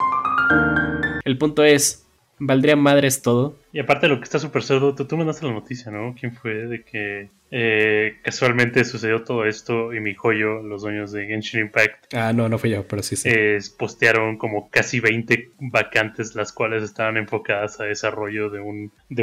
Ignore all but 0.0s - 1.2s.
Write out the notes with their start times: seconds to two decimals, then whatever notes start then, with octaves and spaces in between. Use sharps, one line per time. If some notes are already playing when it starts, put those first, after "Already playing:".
0.00 C6
0.12 D6
0.25 D#6
0.38 F6
0.50 F1 D#2 D#3 A#3 D4 G6
0.76 G6
1.03 A6